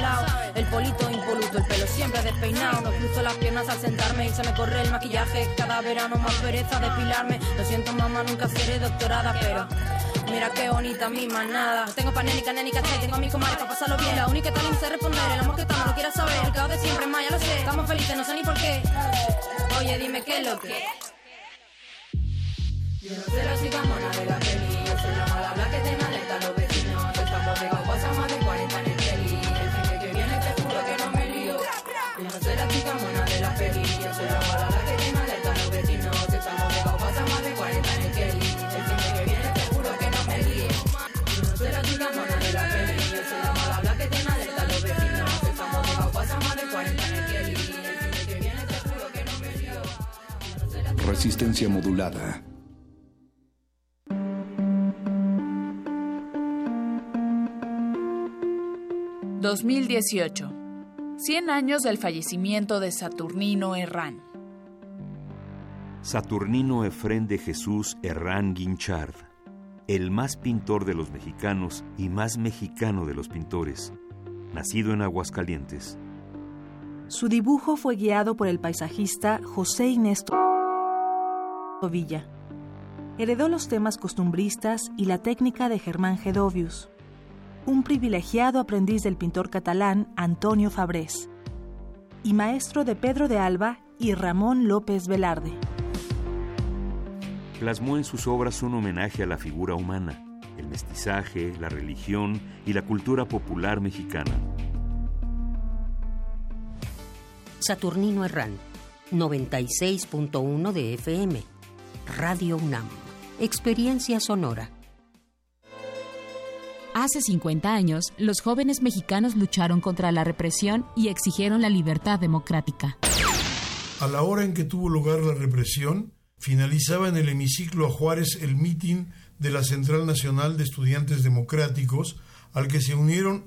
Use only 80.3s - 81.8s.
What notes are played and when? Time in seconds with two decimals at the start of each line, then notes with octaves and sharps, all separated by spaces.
80.31 A#3 D#4 F#4 A#4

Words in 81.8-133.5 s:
Villa. Heredó los temas costumbristas y la técnica de Germán Gedovius, un privilegiado aprendiz del pintor catalán Antonio Fabrés, y maestro de Pedro de Alba y Ramón López Velarde. Plasmó en sus obras un homenaje a la figura humana, el mestizaje, la religión y la cultura popular mexicana. Saturnino Herrán, 96.1 de FM. Radio UNAM. Experiencia sonora. Hace 50 años, los jóvenes mexicanos lucharon contra la represión y exigieron la libertad democrática. A la hora en que tuvo lugar la represión, finalizaba en el hemiciclo a Juárez el mitin de la Central Nacional de Estudiantes Democráticos, al que se unieron